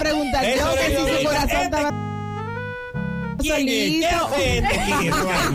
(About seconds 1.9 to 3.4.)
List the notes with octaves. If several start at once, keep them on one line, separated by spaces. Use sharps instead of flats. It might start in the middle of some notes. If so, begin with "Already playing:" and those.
Already playing: G#2 D#3 G#3 B3 G#4
A4
A#4
B4
D2 C#3 F3 G#3 B4
A#4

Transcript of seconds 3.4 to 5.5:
¿Este quién es? ¿Qué solito.